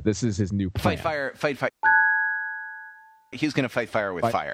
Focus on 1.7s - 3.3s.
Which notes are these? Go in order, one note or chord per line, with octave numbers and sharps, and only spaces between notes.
A5 F#6 G#6